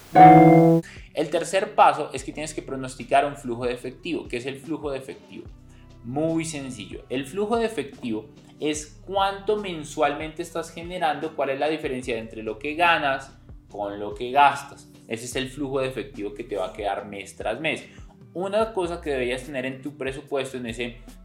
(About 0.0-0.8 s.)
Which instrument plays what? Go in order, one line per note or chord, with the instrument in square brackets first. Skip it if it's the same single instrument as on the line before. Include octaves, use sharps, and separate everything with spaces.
[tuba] D#3 [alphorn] E3 [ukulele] C#5 F#5 [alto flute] F5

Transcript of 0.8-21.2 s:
El tercer paso es que tienes que pronosticar un flujo de efectivo. ¿Qué es el flujo de efectivo? Muy sencillo. El flujo de efectivo es cuánto mensualmente estás generando, cuál es la diferencia entre lo que ganas con lo que gastas. Ese es el flujo de efectivo que te va a quedar mes tras mes. Una cosa que deberías tener en tu presupuesto, en ese